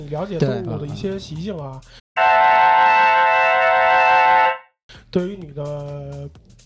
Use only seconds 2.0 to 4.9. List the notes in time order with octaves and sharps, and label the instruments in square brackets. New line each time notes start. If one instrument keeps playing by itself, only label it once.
[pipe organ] C5 E5 F#5 A5 A#5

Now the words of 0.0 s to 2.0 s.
你了解动物的一些习性啊，